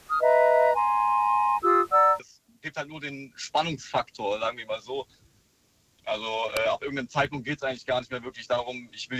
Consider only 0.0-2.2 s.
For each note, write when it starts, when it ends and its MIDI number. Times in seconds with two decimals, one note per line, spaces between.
0.09 0.19 87
0.09 0.19 89
0.22 0.73 71
0.22 0.73 75
0.22 0.73 76
0.22 0.73 82
0.75 1.56 80
0.75 1.56 82
0.75 1.56 84
1.63 1.80 65
1.63 1.80 67
1.63 1.80 87
1.63 1.80 88
1.91 2.12 74
1.91 2.12 78
1.91 2.12 82
1.91 2.12 88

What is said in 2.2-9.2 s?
Es gibt halt nur den Spannungsfaktor, sagen wir mal so. Also äh, ab irgendeinem Zeitpunkt geht es eigentlich gar nicht mehr wirklich darum, ich will